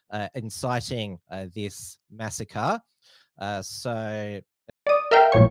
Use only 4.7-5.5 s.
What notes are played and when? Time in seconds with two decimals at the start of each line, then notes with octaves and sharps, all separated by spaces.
4.87 D5 D#6
5.11 A#4 E5 F5 G5
5.32 A#1 A#2 C#5 C#6